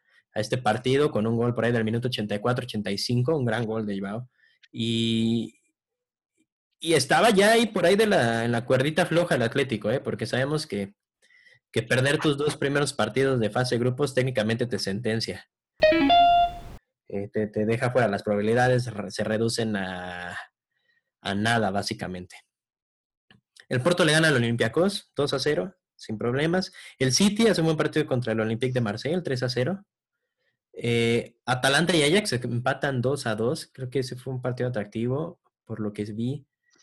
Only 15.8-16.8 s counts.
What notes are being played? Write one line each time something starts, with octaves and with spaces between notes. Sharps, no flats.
D#5
E4
C#4
F5